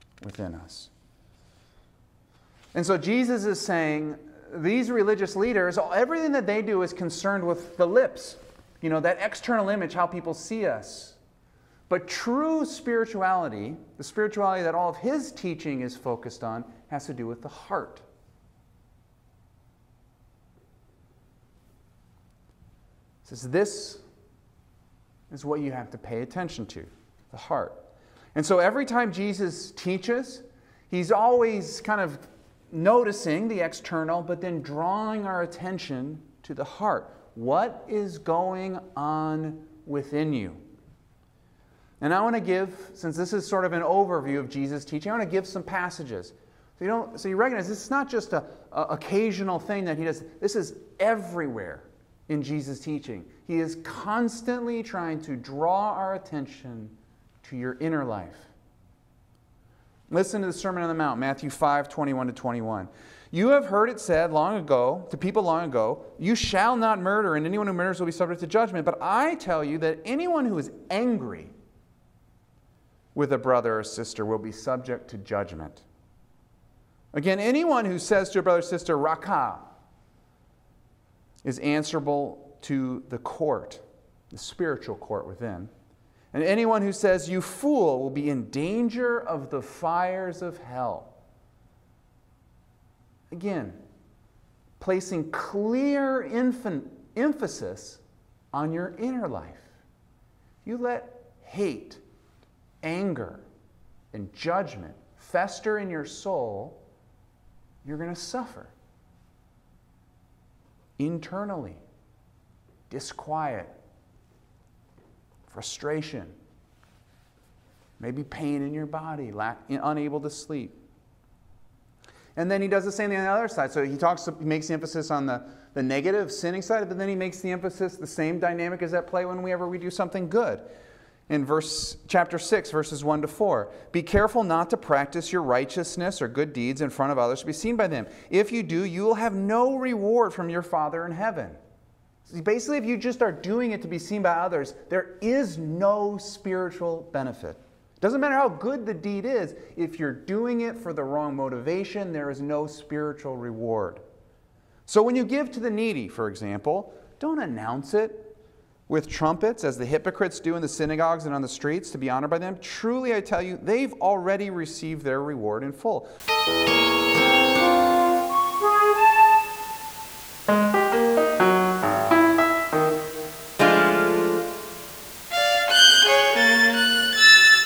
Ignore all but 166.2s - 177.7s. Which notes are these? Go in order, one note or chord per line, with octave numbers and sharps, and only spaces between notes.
A4 D#5
E2
A#3 C#5
A#3 C4
D4 F4
C#6
G#4
A5
G#3
G4
A#3
D#4
F#3
G#1
E4
E5
D#3
F3 G#3 A3 D4 F4
D5 F5
F#6 G6
G#4 C#5
A#3 A6
F#6
E6 A6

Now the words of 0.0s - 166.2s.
within us. And so Jesus is saying these religious leaders, everything that they do is concerned with the lips, you know, that external image, how people see us. But true spirituality, the spirituality that all of his teaching is focused on, has to do with the heart. says this is what you have to pay attention to the heart. And so every time Jesus teaches, he's always kind of noticing the external, but then drawing our attention to the heart. What is going on within you? And I want to give, since this is sort of an overview of Jesus' teaching, I want to give some passages. So you, don't, so you recognize this is not just an occasional thing that he does, this is everywhere in Jesus' teaching. He is constantly trying to draw our attention to your inner life. Listen to the Sermon on the Mount, Matthew 5 21 to 21. You have heard it said long ago, to people long ago, you shall not murder, and anyone who murders will be subject to judgment. But I tell you that anyone who is angry with a brother or sister will be subject to judgment. Again, anyone who says to a brother or sister, Raca, is answerable to the court, the spiritual court within. And anyone who says, You fool, will be in danger of the fires of hell. Again, placing clear emphasis on your inner life. If you let hate, anger, and judgment fester in your soul, you're going to suffer internally disquiet, frustration, maybe pain in your body, lack, unable to sleep. And then he does the same thing on the other side. So he talks, he makes the emphasis on the, the negative sinning side, but then he makes the emphasis, the same dynamic is at play whenever we do something good in verse chapter 6 verses 1 to 4 be careful not to practice your righteousness or good deeds in front of others to be seen by them if you do you will have no reward from your father in heaven basically if you just are doing it to be seen by others there is no spiritual benefit doesn't matter how good the deed is if you're doing it for the wrong motivation there is no spiritual reward so when you give to the needy for example don't announce it with trumpets, as the hypocrites do in the synagogues and on the streets, to be honored by them? Truly, I tell you, they've already received their reward in full.